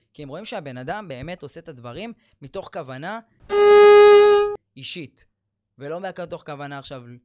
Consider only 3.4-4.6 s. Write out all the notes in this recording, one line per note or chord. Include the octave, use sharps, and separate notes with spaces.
G#4